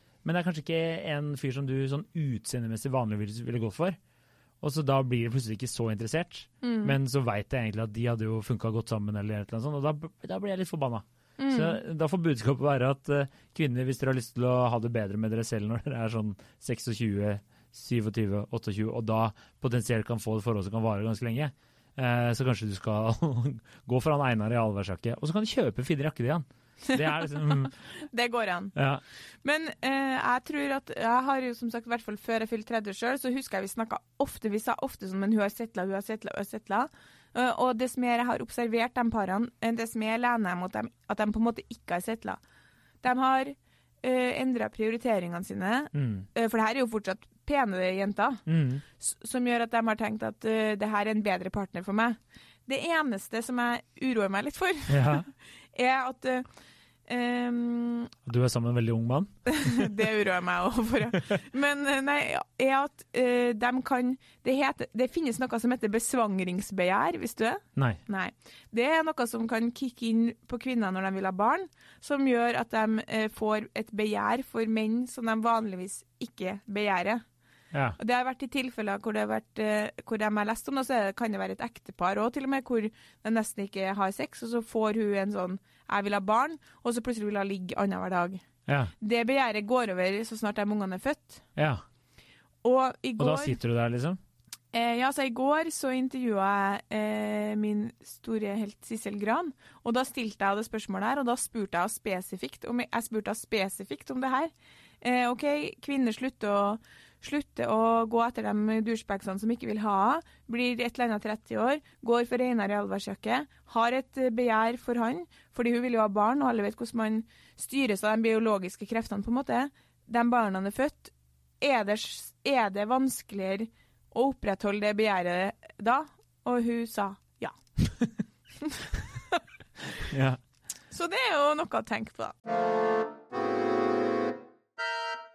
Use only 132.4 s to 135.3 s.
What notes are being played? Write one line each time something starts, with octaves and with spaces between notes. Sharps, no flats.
D3 F3 A3 A#3
A2 C#3 B3 C4 F#4
A#4 E5 F6 G6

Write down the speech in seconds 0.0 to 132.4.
Men det er kanskje ikke en fyr som du sånn utseendemessig vanligvis ville gått for. Og så da blir de plutselig ikke så interessert. Men så veit jeg egentlig at de hadde jo funka godt sammen, eller annet sånt, og da, da blir jeg litt forbanna. Så da får budskapet være at uh, kvinner, hvis dere har lyst til å ha det bedre med dere selv når dere er sånn 26, 27, 28, og da potensielt kan få et forhold som kan vare ganske lenge, uh, så kanskje du skal gå for han Einar i allværsjakke, og så kan du kjøpe finere jakke til han. Det liksom Det går an. Ja. Men eh, jeg tror at Jeg har jo som sagt, i hvert fall før jeg fylte 30 sjøl, så husker jeg vi snakka ofte Vi sa ofte sånn Men hun har settla, hun har settla, hun har settla. Eh, og dess mer jeg har observert de parene, eh, dess mer lener jeg mot dem at de på en måte ikke har settla. De har uh, endra prioriteringene sine, Mm. eh, for det her er jo fortsatt pene jenter, Mm. som gjør at de har tenkt at uh, det her er en bedre partner for meg. Det eneste som jeg uroer meg litt for, ja. er at eh, em, du er sammen med en veldig ung mann? det uroer jeg meg også for, ja. Men eh, nei, er at uh, de kan det, heter, det finnes noe som heter besvangringsbegjær, visste du det? Nei. Nei. Det er noe som kan kicke inn på kvinner når de vil ha barn, som gjør at de uh, får et begjær for menn som de vanligvis ikke begjærer. Ja. Og Det har vært i tilfeller hvor, det har vært, eh, hvor de har lest om det, så kan det være et ektepar òg, til og med, hvor de nesten ikke har sex, og så får hun en sånn 'jeg vil ha barn', og så plutselig vil hun ligge annenhver dag. Ja. Det begjæret går over så snart de ungene er født. ja. Og i Og da sitter du der, liksom? eh, ja, så i går så intervjua jeg eh, min store helt Sissel Gran, og da stilte jeg det spørsmålet her, og da spurte jeg spesifikt om, jeg spurte spesifikt om det her. Eh, OK, kvinner slutter å, slutter å gå etter de douchebagsene som ikke vil ha blir et eller annet 30 år, går for Einar i allværsjakke, har et eh, begjær for han, fordi hun vil jo ha barn, og alle vet hvordan man styres av de biologiske kreftene, på en måte. De barna er født, er det, er det vanskeligere å opprettholde det begjæret da? Og hun sa ja. Ja. Så det er jo noe å tenke på.